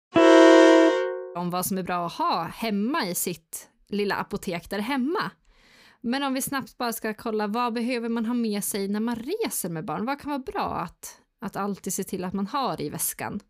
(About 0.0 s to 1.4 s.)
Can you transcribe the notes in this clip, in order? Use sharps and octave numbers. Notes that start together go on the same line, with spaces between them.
E4 F#4 A#4 C5